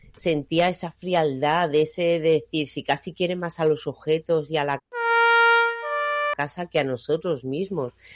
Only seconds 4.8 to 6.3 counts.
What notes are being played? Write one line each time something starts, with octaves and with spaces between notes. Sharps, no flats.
A#4
D5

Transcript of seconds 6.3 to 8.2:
casa que a nosotros mismos.